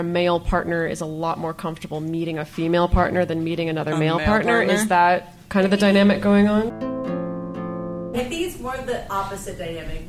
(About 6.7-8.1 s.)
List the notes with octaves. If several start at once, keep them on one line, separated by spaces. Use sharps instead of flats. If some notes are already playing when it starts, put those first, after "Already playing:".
Already playing: A2 E3 E4
C4
A2 F3 C#4
A2 F3